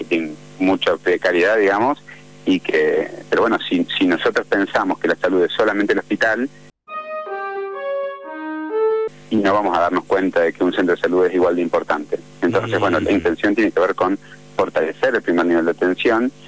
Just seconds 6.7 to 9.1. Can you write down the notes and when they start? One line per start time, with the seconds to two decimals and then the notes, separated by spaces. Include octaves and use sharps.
6.89 D#5
7.28 G4
7.76 C#5
8.25 D#4
8.72 A4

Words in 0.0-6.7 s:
tienen mucha precariedad, digamos, y que, pero bueno, si, si nosotros pensamos que la salud es solamente el hospital,